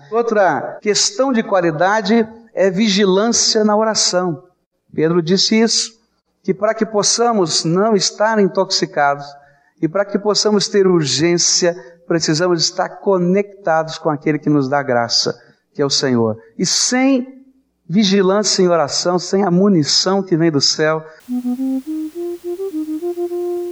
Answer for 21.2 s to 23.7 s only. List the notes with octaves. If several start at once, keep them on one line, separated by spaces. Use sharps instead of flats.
B3
B3
C4
D#4
F4
F4
G4
D#4
D#4
F4
F4
F4